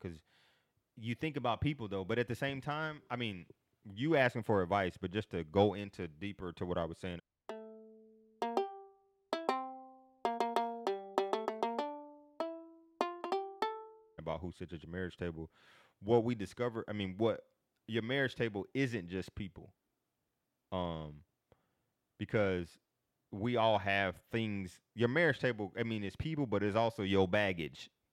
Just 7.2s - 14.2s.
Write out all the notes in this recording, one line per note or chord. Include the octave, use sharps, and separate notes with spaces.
A3
A#3
G4
E4
C4
A#3
A#3
A#3
G3
G3
A3
A3
A#3
D4
E4
F4
F4
G4
A4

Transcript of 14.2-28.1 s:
about who sits at your marriage table, what we discovered, I mean, what your marriage table isn't just people. Um, because we all have things. Your marriage table, I mean, it's people, but it's also your baggage.